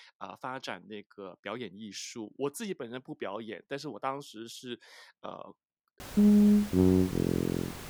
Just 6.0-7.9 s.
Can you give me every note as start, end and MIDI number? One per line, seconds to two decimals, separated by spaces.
6.17 6.59 56
6.73 7.03 42
7.11 7.67 29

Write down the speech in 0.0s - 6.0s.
啊、呃、发展那个表演艺术。我自己本身不表演，但是我当时是呃